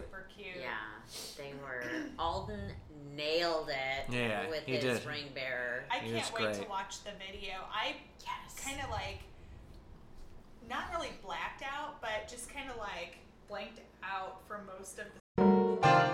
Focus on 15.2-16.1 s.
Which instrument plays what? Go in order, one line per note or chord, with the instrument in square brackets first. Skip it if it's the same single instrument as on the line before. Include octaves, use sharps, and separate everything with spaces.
[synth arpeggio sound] F#3 G3 [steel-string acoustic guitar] A3 F#4 A#4
[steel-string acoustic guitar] C3 D#3 C4 [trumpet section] D4 F4 D5 [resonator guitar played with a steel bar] C5 G5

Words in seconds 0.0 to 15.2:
super cute. Yeah, they were. Alden nailed it Yeah, with he his did. ring bearer. I He can't was wait to watch the video. I yes. kind of like, not really blacked out, but just kind of like blanked out for most of the